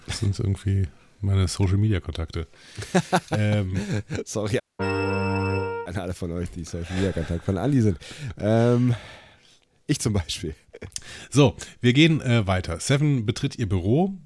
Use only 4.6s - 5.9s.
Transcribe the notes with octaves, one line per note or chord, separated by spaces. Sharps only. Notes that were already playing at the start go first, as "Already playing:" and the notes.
G2 A#4 E7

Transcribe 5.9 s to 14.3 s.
an alle von euch, die Social Media Kontakt von Andi sind. Ähm, ich zum Beispiel. so, wir gehen äh, weiter. Seven betritt ihr Büro,